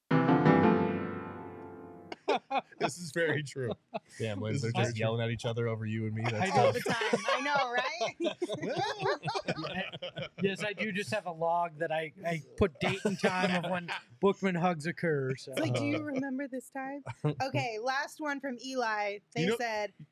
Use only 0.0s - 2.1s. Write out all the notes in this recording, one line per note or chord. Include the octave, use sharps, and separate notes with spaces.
C3 E3
D3 F3
E3 G3
F3 A3